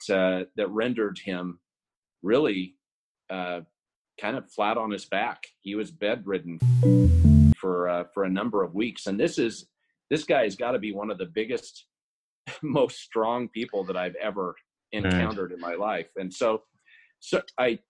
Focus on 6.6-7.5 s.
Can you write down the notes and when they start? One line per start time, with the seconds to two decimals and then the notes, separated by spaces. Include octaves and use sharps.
6.62 B2
6.83 F#3 D4 B4
7.04 E2
7.24 D3 A3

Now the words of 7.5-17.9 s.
for uh, for a number of weeks, and this is this guy has got to be one of the biggest, most strong people that I've ever encountered in my life. And so, so I